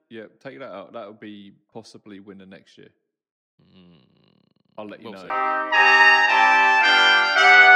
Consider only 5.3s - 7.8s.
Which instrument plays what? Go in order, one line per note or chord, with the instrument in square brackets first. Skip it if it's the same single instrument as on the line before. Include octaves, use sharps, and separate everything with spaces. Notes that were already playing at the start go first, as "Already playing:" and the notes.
Already playing: [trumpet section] C4 D#4 G4
C4 D#4 G4 G#5 A#5
G3 C4 E4 G4 G5 A5
G3 B3 D4 F4 F5 G5
B3 D4 G4 E5 F#5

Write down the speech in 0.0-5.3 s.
Yeah, take that out. That'll be possibly winner next year. Hmm. I'll let you We'll know.